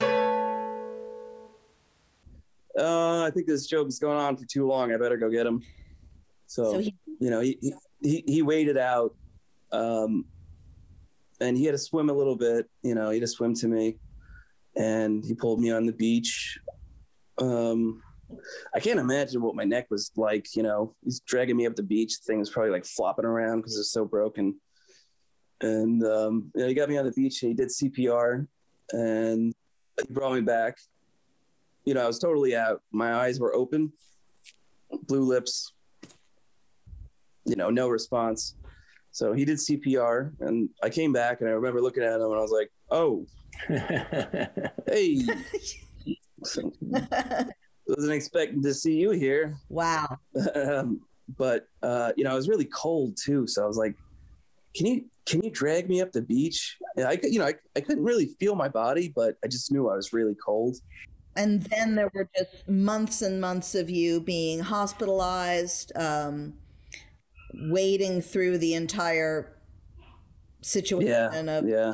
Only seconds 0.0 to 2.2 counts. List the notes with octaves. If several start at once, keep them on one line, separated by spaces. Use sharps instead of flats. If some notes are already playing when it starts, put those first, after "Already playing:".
A3 B4 C#5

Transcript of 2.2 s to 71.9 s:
uh, I think this joke is going on for too long. I better go get him. So, So he you know, he, he- he, he waited out, um, and he had to swim a little bit, you know, he had to swim to me and he pulled me on the beach. Um, I can't imagine what my neck was like. You know, he's dragging me up the beach. The thing was probably like flopping around because it's so broken. And um, you know, he got me on the beach. He did CPR, and he brought me back. You know, I was totally out. My eyes were open, blue lips. You know, no response. So he did CPR, and I came back, and I remember looking at him, and I was like, "Oh, hey." Wasn't expecting to see you here. wow. um, but uh, you know, I was really cold too, so I was like, "Can you can you drag me up the beach?" And I could, you know, I, I couldn't really feel my body, but I just knew I was really cold. And then there were just months and months of you being hospitalized, um, wading through the entire situation Yeah, of, yeah.